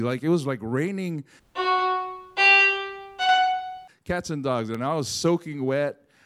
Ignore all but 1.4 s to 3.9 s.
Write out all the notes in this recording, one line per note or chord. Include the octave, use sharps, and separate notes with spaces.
F#4
G4
F#5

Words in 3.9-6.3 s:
cats and dogs, and I was soaking wet.